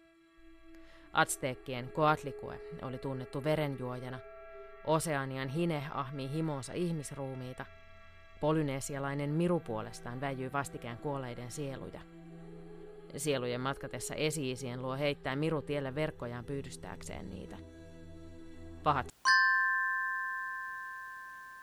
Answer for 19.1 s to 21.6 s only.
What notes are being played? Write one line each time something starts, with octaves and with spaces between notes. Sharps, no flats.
C6 G6 A6